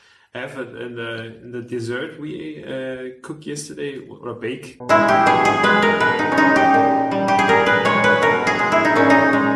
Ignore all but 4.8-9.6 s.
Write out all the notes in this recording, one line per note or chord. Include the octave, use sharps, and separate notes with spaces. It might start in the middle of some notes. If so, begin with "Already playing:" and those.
Already playing: B2
G#3 E4
G4
B2 G#4
G#4
G#3 B4
A#4
B2 B4
D#4
C#4
G#3 D#4
G4
A#2
G3
G4
G#4
A#2 A#4
B4
G#3 C#5
B4
B2 A#4
G#4
G#3
E4
D#4
A#2 C#4
D#4
G#3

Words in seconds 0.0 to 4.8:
Have it in the in the dessert we uh, cooked yesterday or bake.